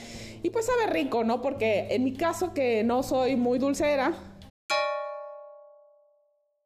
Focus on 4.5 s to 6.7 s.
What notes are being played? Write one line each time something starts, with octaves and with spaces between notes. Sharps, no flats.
D5 D#5 G#5 C#6 F6 D7